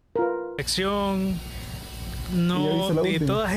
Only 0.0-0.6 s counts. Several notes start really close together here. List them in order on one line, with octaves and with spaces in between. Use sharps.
A#4 F4 B4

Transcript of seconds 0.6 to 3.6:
acción. No, de todas